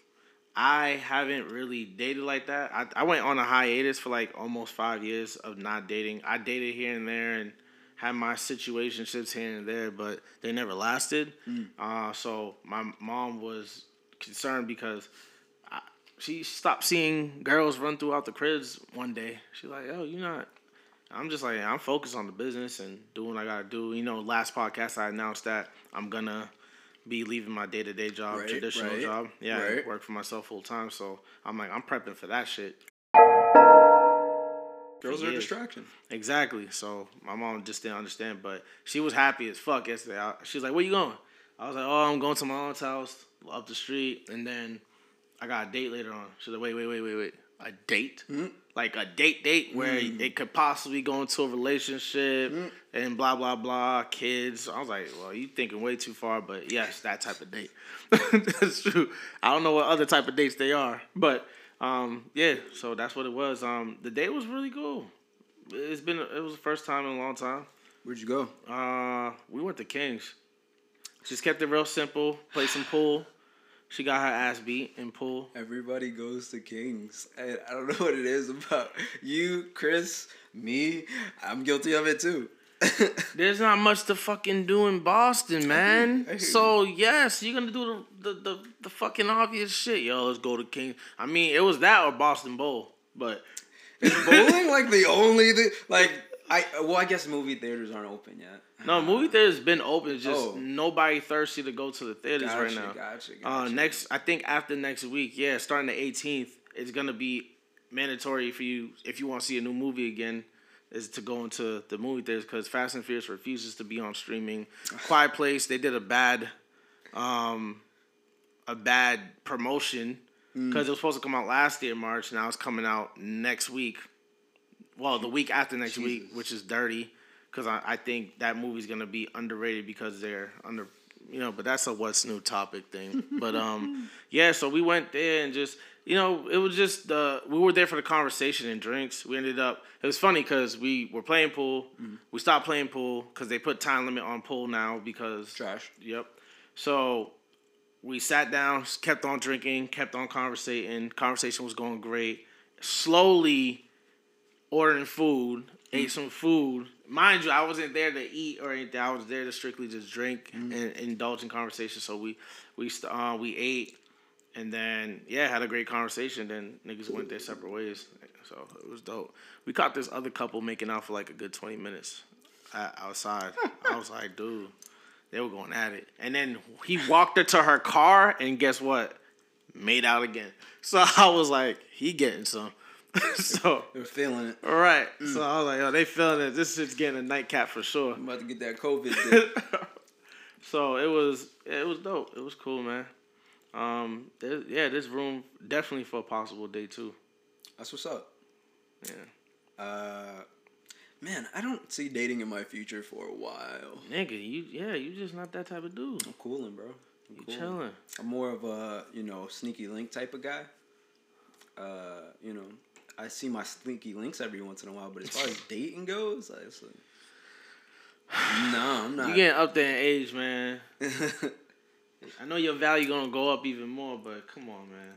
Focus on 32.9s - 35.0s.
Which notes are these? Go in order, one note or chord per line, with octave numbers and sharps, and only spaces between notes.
A#4 D5 F5 F#5 A5
D4 B4 D#5 F5 A#5